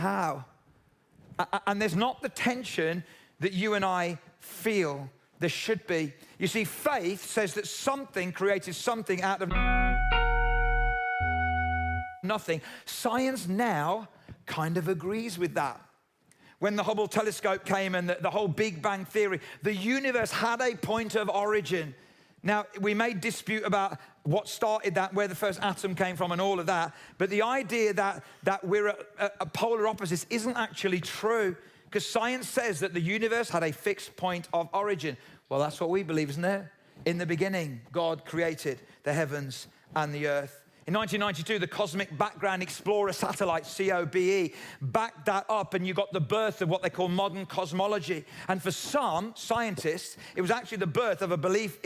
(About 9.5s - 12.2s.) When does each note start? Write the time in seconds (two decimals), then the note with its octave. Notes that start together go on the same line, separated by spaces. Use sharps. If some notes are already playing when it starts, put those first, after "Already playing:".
9.51 D#1 F#3 B3
9.65 F#5
10.12 A#4 A#5
11.20 E2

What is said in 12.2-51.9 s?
nothing. Science now kind of agrees with that. When the Hubble telescope came and the, the whole Big Bang theory, the universe had a point of origin. Now, we may dispute about what started that, where the first atom came from, and all of that, but the idea that, that we're a polar opposites isn't actually true because science says that the universe had a fixed point of origin. Well, that's what we believe, isn't it? In the beginning, God created the heavens and the earth. In 1992, the Cosmic Background Explorer satellite, COBE, backed that up, and you got the birth of what they call modern cosmology. And for some scientists, it was actually the birth of a belief